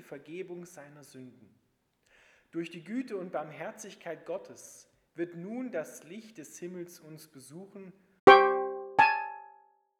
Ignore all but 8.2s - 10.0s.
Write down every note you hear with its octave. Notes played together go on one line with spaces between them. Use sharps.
G4 C5 G5 C#6
G#5 A5